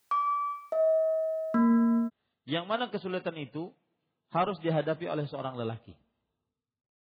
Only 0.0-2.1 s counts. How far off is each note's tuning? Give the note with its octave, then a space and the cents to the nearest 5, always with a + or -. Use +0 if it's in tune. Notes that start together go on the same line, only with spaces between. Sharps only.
D6 -25
D#5 +45
A#3 -10